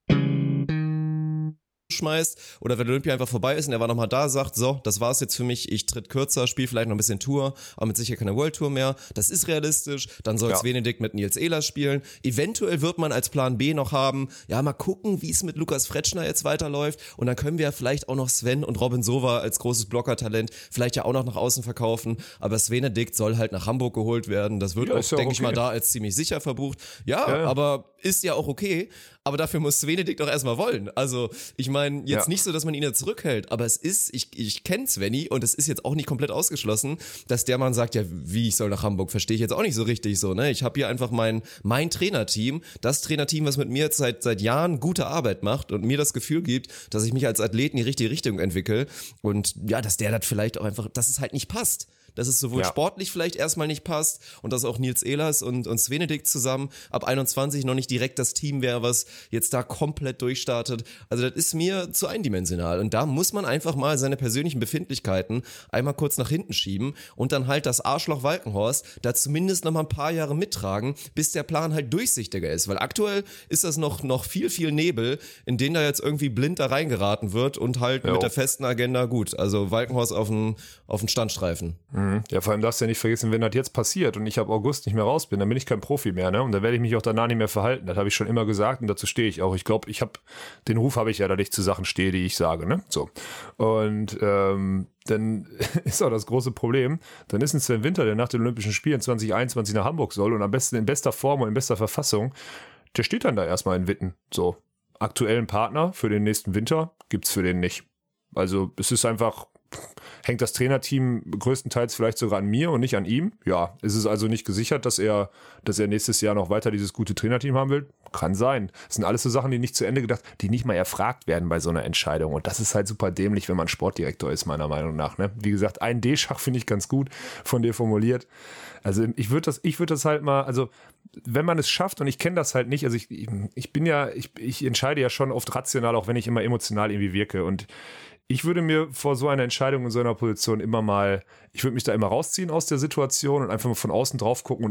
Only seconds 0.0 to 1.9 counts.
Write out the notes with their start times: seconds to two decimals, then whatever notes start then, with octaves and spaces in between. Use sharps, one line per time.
0.10 C#3 E3 G3 G#3
0.69 D#3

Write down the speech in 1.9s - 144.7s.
schmeißt oder wenn Olympia einfach vorbei ist und er war nochmal da, sagt, so, das war's jetzt für mich, ich tritt kürzer, spiele vielleicht noch ein bisschen Tour, aber mit sicher keine World Tour mehr. Das ist realistisch. Dann soll ja. Svenedikt mit Nils Ehlers spielen. Eventuell wird man als Plan B noch haben, ja, mal gucken, wie es mit Lukas Fretschner jetzt weiterläuft und dann können wir ja vielleicht auch noch Sven und Robin Sova als großes Blockertalent vielleicht ja auch noch nach außen verkaufen. Aber Svenedikt soll halt nach Hamburg geholt werden. Das wird ja, auch, denke okay. ich mal, da als ziemlich sicher verbucht. Ja, ja, aber ist ja auch okay. Aber dafür muss Svenedikt doch erstmal wollen. Also ich meine, jetzt ja. nicht so, dass man ihn jetzt zurückhält, aber es ist, ich, ich kenne Sveni und es ist jetzt auch nicht komplett ausgeschlossen, dass der Mann sagt, ja, wie ich soll nach Hamburg, verstehe ich jetzt auch nicht so richtig so. Ne? Ich habe hier einfach mein, mein Trainerteam, das Trainerteam, was mit mir jetzt seit, seit Jahren gute Arbeit macht und mir das Gefühl gibt, dass ich mich als Athlet in die richtige Richtung entwickle. Und ja, dass der das vielleicht auch einfach, dass es halt nicht passt. Dass es sowohl ja. sportlich vielleicht erstmal nicht passt und dass auch Nils Ehlers und, und Svenedikt zusammen ab 21 noch nicht direkt das Team wäre, was jetzt da komplett durchstartet. Also das ist mir zu eindimensional. Und da muss man einfach mal seine persönlichen Befindlichkeiten einmal kurz nach hinten schieben und dann halt das Arschloch Walkenhorst da zumindest noch mal ein paar Jahre mittragen, bis der Plan halt durchsichtiger ist. Weil aktuell ist das noch, noch viel, viel Nebel, in den da jetzt irgendwie blind da reingeraten wird und halt jo. mit der festen Agenda gut. Also Walkenhorst auf den, auf den Standstreifen. Mhm. Ja, vor allem darfst du ja nicht vergessen, wenn das jetzt passiert und ich ab August nicht mehr raus bin, dann bin ich kein Profi mehr, ne? Und dann werde ich mich auch danach nicht mehr verhalten. Das habe ich schon immer gesagt und dazu stehe ich auch. Ich glaube, ich habe den Ruf habe ich ja, dass ich zu Sachen stehe, die ich sage, ne? So. Und ähm, dann ist auch das große Problem, dann ist ein Sven Winter, der nach den Olympischen Spielen 2021 nach Hamburg soll und am besten in bester Form und in bester Verfassung, der steht dann da erstmal in Witten. So, aktuellen Partner für den nächsten Winter gibt's für den nicht. Also es ist einfach Hängt das Trainerteam größtenteils vielleicht sogar an mir und nicht an ihm? Ja. Ist es also nicht gesichert, dass er, dass er nächstes Jahr noch weiter dieses gute Trainerteam haben will? Kann sein. Das sind alles so Sachen, die nicht zu Ende gedacht, die nicht mal erfragt werden bei so einer Entscheidung. Und das ist halt super dämlich, wenn man Sportdirektor ist, meiner Meinung nach. Ne? Wie gesagt, ein D-Schach finde ich ganz gut von dir formuliert. Also ich würde das, ich würde das halt mal, also wenn man es schafft und ich kenne das halt nicht, also ich, ich bin ja, ich, ich entscheide ja schon oft rational, auch wenn ich immer emotional irgendwie wirke und ich würde mir vor so einer Entscheidung in so einer Position immer mal, ich würde mich da immer rausziehen aus der Situation und einfach mal von außen drauf gucken und